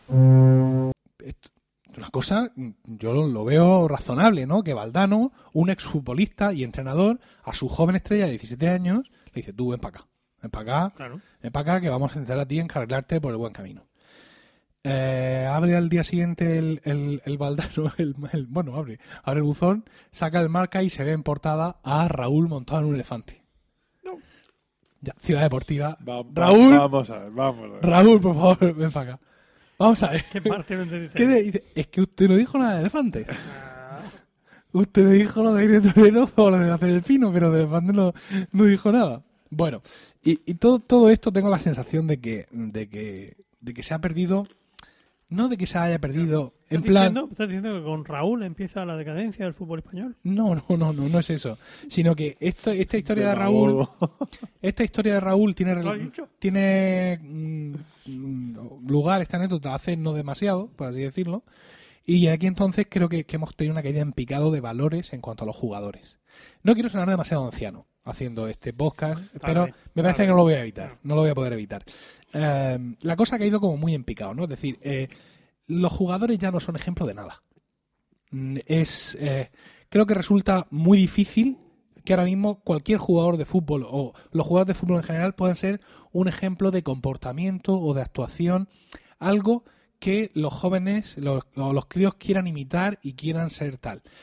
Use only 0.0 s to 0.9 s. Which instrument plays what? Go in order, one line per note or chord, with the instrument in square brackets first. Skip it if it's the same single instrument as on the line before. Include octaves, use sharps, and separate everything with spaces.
[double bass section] C3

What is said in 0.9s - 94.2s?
Esto- una cosa, yo lo, veo razonable, ¿no? Que Valdano, un exfutbolista y entrenador, a su joven estrella de 17 años, le dice, tú ven para acá, ven para acá, Claro. ven para acá que vamos a intentar a ti encarrilarte por el buen camino. Eh, abre al día siguiente el, el, el Valdano, el, el- bueno, abre, abre el buzón, saca el marca y se ve en portada a Raúl montado en un elefante. Ya, Ciudad Deportiva. Va- va- Raúl, Vamos a ver, vamos a ver. Raúl, por favor, ven para acá. Vamos a ver. ¿Qué parte no entendiste? ¿Qué de- dice, es que usted no dijo nada de elefantes. Ah, Usted me dijo lo de ir de torero o lo de hacer el pino, pero de elefante no, no dijo nada. Bueno, y, y todo, todo esto tengo la sensación de que, de que, de que se ha perdido, no de que se haya perdido, en ¿Estás plan, diciendo, ¿Estás diciendo que con Raúl empieza la decadencia del fútbol español? no, no, no, no, no es eso, sino que esto, esta historia de Raúl, esta historia de Raúl tiene, tiene mm, mm, lugar, esta anécdota, hace no demasiado, por así decirlo. Y aquí entonces creo que, que hemos tenido una caída en picado de valores en cuanto a los jugadores. No quiero sonar demasiado anciano haciendo este podcast, pero me parece que no lo voy a evitar, no lo voy a poder evitar. Eh, la cosa ha caído como muy en picado, ¿no? Es decir, eh, los jugadores ya no son ejemplo de nada. Mm, Es, eh, creo que resulta muy difícil que ahora mismo cualquier jugador de fútbol o los jugadores de fútbol en general puedan ser un ejemplo de comportamiento o de actuación, algo que los jóvenes los, o los críos quieran imitar y quieran ser tal.